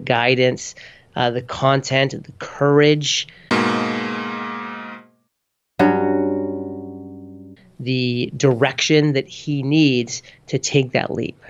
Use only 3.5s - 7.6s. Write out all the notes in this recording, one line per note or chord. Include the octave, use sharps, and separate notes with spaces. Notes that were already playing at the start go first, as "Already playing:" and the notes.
G#2 B2 G#3 A#3
G2 F#3 C#4 F#4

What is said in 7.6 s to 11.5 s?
the direction that he needs to take that leap.